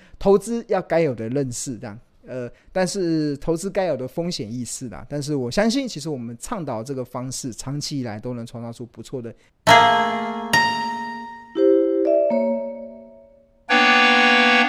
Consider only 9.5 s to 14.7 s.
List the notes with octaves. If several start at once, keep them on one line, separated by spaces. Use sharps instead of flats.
A3 A#3 G#4
A#5
E4 G4 C5
D5 E5
A#3 C#5
A#3 B3 D4 B4 C#5 G5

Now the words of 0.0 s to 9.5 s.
投资要该有的认识，这样。呃，但是投资该有的风险意识啦。但是我相信，其实我们倡导这个方式，长期以来都能创造出不错的